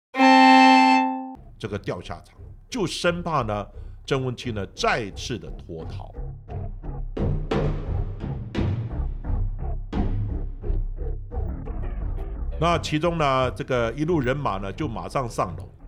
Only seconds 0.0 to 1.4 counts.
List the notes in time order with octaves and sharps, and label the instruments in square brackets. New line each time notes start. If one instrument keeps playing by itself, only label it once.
[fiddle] C4 A5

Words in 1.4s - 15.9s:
这个钓虾场，就生怕呢郑文清呢再次的脱逃。那其中呢，这个一路人马呢就马上上楼，